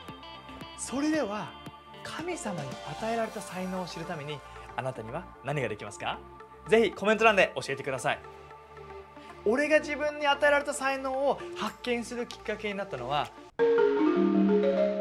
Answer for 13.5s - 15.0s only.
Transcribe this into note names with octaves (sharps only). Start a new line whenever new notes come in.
C#4 A#4
C#4 G#4
C#4 D#4
F4
G3
G3
G#4
G3
C#5
G3 D#5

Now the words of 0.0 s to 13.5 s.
それでは神様に与えられた才能を知るためにあなたには何ができますか？ぜひコメント欄で教えてください。俺が自分に与えられた才能を発見するきっかけになったのは